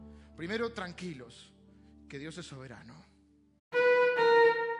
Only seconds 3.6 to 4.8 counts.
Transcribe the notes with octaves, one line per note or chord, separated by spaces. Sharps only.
B4
A#4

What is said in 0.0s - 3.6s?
Primero, tranquilos, que Dios es soberano.